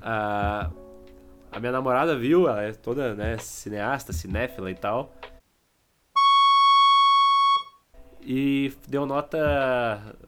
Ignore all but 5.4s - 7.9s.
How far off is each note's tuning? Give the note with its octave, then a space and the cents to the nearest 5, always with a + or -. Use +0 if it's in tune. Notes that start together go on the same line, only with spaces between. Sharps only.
C#6 +0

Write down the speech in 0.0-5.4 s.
A, a minha namorada viu, ela é toda, né, cineasta, cinéfila e tal.